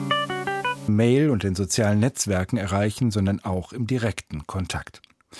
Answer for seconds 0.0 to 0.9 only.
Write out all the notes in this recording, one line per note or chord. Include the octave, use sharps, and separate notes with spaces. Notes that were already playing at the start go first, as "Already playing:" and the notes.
Already playing: C#3 G3 D4
D5
F#4
G4
B4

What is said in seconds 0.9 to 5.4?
Mail und in sozialen Netzwerken erreichen, sondern auch im direkten Kontakt.